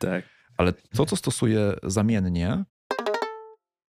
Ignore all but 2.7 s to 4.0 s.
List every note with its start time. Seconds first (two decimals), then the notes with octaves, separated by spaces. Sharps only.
2.91 C5
2.99 A#3
3.06 G#3
3.14 A#4
3.22 A4